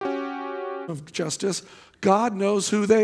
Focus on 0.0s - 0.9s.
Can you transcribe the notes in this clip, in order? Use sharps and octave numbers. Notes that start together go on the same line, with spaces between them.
C#4 F#4 G4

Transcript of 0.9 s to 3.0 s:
of justice, God knows who they